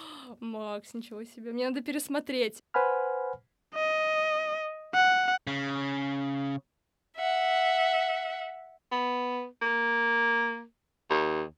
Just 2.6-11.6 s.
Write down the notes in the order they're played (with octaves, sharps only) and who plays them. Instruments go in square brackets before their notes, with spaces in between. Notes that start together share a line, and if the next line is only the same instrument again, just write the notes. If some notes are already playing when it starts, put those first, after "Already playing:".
[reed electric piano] B4 C5 F#5 G#5 B5 F6
[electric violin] D#5
F#5
[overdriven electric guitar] C#3
[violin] E5 F#5
[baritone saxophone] B3
A#3
D#2